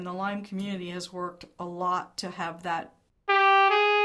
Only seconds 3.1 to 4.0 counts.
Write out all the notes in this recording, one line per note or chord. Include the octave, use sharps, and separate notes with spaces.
G4
G#4